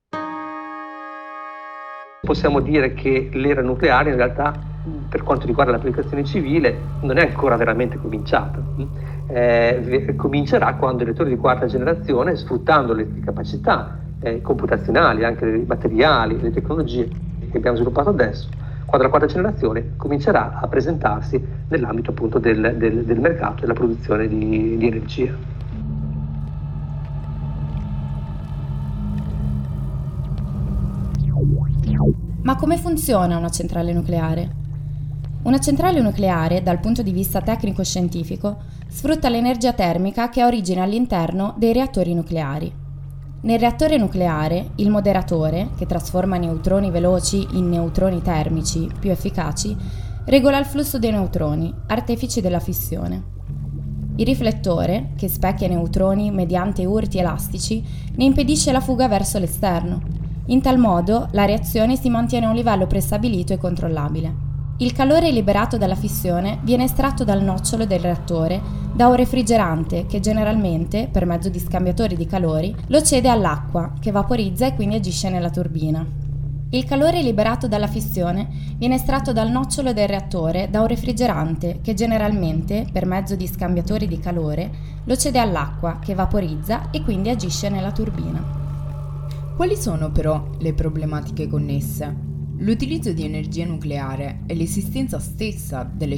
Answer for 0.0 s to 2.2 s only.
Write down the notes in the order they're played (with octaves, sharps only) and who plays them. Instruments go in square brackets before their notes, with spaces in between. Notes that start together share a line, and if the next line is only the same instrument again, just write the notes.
[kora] D#4 [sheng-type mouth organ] G#4 C#5 D#5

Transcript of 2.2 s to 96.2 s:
possiamo dire che l'era nucleare in realtà per quanto riguarda l'applicazione civile non è ancora veramente cominciata eh, comincerà quando i reattori di quarta generazione, sfruttando le capacità eh, computazionali, anche le materiali, le tecnologie che abbiamo sviluppato adesso, quando la quarta generazione comincerà a presentarsi nell'ambito appunto del, del, del mercato e della produzione di, di energia. Ma come funziona una centrale nucleare? Una centrale nucleare, dal punto di vista tecnico-scientifico, sfrutta l'energia termica che ha origine all'interno dei reattori nucleari. Nel reattore nucleare, il moderatore, che trasforma neutroni veloci in neutroni termici più efficaci, regola il flusso dei neutroni, artefici della fissione. Il riflettore, che specchia i neutroni mediante urti elastici, ne impedisce la fuga verso l'esterno in tal modo la reazione si mantiene a un livello prestabilito e controllabile. Il calore liberato dalla fissione viene estratto dal nocciolo del reattore da un refrigerante che generalmente, per mezzo di scambiatori di calori, lo cede all'acqua, che vaporizza e quindi agisce nella turbina. Il calore liberato dalla fissione viene estratto dal nocciolo del reattore da un refrigerante che generalmente, per mezzo di scambiatori di calore, lo cede all'acqua, che vaporizza e quindi agisce nella turbina. Quali sono però le problematiche connesse? L'utilizzo di energia nucleare e l'esistenza stessa delle